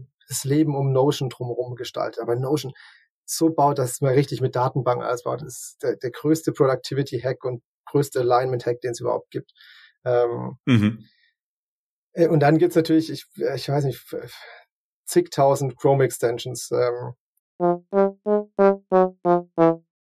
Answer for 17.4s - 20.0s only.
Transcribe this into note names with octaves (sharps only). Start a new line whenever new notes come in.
F3
G3
G#3
G3
F#3
F3
E3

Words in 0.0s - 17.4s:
das Leben um Notion drumherum gestaltet, aber Notion so baut, dass man richtig mit Datenbanken alles baut, das ist der, der größte Productivity-Hack und größte Alignment-Hack, den es überhaupt gibt. Ähm, mhm. Äh, und dann gibt's natürlich, ich, ich weiß nicht, zigtausend Chrome-Extensions, ähm,